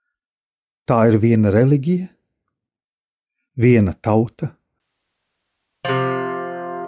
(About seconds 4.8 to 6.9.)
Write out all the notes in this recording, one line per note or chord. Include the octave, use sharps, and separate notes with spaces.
C3 F3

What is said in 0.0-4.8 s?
Tā ir viena reliģija, viena tauta,